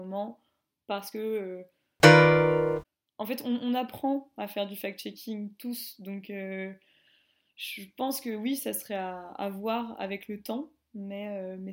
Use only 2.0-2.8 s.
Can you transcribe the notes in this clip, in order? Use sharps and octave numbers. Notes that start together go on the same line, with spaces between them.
D#3 F4 A#4 B4 D5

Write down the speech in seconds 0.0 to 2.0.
moment parce que